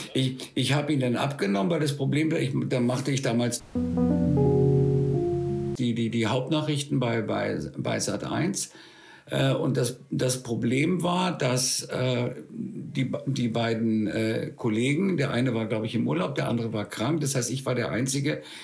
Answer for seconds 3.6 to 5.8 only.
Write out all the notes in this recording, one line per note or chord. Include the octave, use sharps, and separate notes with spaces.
F2 B3
F2 B3
F2 D4
C#3
G#4
F2 F#4
C#3
C#3
F2
F2 F4
C#3
G#3